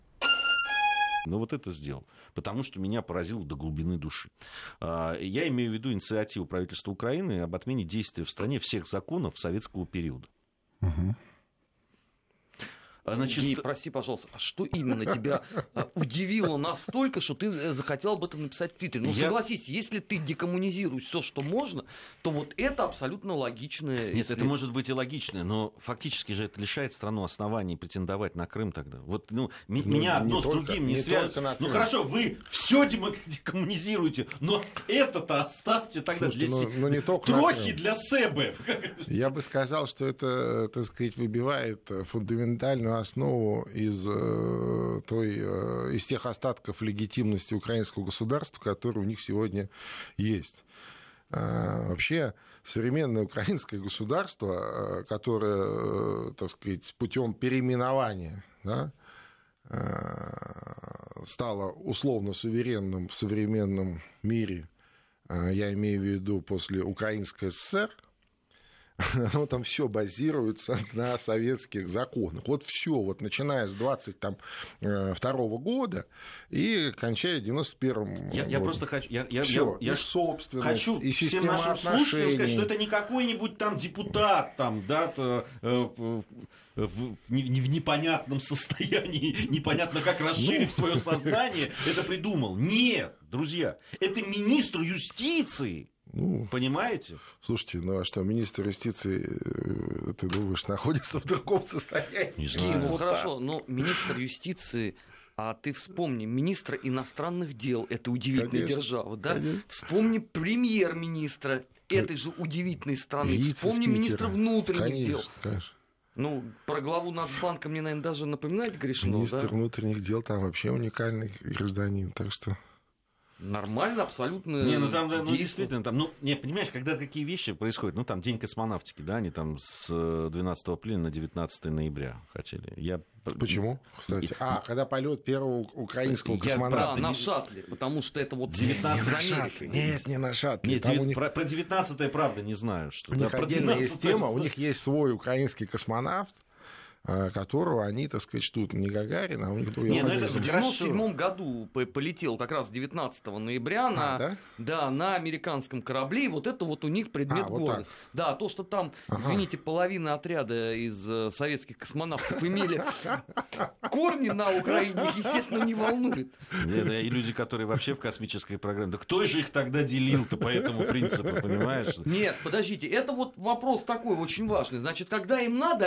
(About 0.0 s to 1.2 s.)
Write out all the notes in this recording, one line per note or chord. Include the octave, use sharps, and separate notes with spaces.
F6
G#5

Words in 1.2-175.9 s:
но вот это сделал, потому что меня поразило до глубины души. А, Я имею в виду инициативу правительства Украины об отмене действия в стране всех законов советского периода. А, Значит, Гей, прости, пожалуйста, а что именно тебя а, удивило настолько, что ты э, захотел об этом написать в Твиттере? Ну, Я- согласись, если ты декоммунизируешь все, что можно, то вот это абсолютно логичное. Нет, это может быть и логично, но фактически же это лишает страну оснований претендовать на Крым тогда. Вот, ну, ми- Ну, меня одно с другим не, не связывает. Ну хорошо, вы все декоммунизируете, но это-то оставьте тогда Слушайте, для ну- ну, не только трохи для себе. Я бы сказал, что это, так сказать, выбивает фундаментальную основу из, э, той, э, из тех остатков легитимности украинского государства, которые у них сегодня есть. А, Вообще, современное украинское государство, э, которое, э, так сказать, путем переименования да, э, стало условно суверенным в современном мире, э, я имею в виду после Украинской ССР, оно там все базируется на советских законах. Вот все, вот начиная с 22 года и кончая 91 Я, я просто хочу... Я, я, Все, я- я и собственность, хочу и всем нашим слушателям сказать, отношений. что это не какой-нибудь там депутат, там, да, то, э, в, в- не- не- в непонятном состоянии, непонятно как расширив Ну. свое сознание, это придумал. Нет, друзья, это министр юстиции, Ну, понимаете? слушайте, ну а что, министр юстиции, э, ты думаешь, находится в другом состоянии? Не знаю. ну хорошо, но министр юстиции, а ты вспомни, министр иностранных дел этой удивительной Конечно, державы, да? конечно. Вспомни премьер-министра этой же удивительной страны. Вспомни министра внутренних конечно, дел. Конечно. Ну, про главу Нацбанка мне, наверное, даже напоминать грешно, Министр да? внутренних дел там вообще уникальный гражданин, так что... Нормально, абсолютно. Не, ну там, да, ну, действительно, там, ну, не, понимаешь, когда такие вещи происходят, ну, там, День космонавтики, да, они там с э, 12 апреля на 19 ноября хотели. Я... Почему, кстати? А, когда полет первого украинского Я, Да, космонавта. правда, на не- шаттле, потому что это вот 19 из на Америки. шаттле. Нет, не на шаттле. Нет, Там у девят- них, про, про 19 правда не знаю, что. у да, них про отдельная есть 12-е тема, у них есть свой украинский космонавт, э, которого они, так сказать, ждут не Гагарина, а у них... Не, ну я это В забыл. Хорошо. 97 году по- полетел как раз 19 ноября на, А, да? да, на американском корабле, и вот это вот у них предмет А, вот гордости. Да, то, что там, Ага. извините, половина отряда из э, советских космонавтов имели корни на Украине, естественно, не волнует. Не, да, и люди, которые вообще в космической программе. Да кто же их тогда делил-то по этому принципу, понимаешь? Нет, подождите, это вот вопрос такой очень важный. Значит, когда им надо,